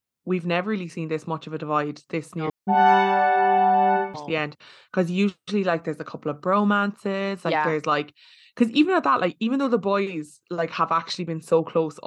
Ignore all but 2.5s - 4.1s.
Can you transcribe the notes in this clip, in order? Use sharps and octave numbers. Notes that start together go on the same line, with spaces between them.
G3 F#5 A5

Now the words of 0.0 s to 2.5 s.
We've never really seen this much of a divide this near no.